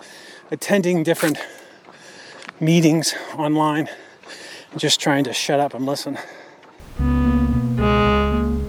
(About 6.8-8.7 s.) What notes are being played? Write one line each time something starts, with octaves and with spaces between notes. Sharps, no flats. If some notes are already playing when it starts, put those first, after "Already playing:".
C#2 B3
A#3
B2
C#2 G#3
C#2
A#3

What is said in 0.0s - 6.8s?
attending different meetings online, just trying to shut up and listen.